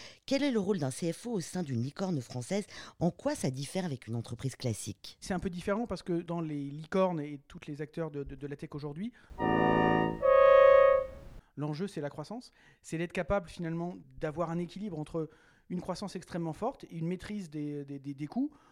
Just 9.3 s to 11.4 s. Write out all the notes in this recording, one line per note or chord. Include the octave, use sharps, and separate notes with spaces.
A1 E2 B3 F#4 D5 A#5
C5 C#5 D#5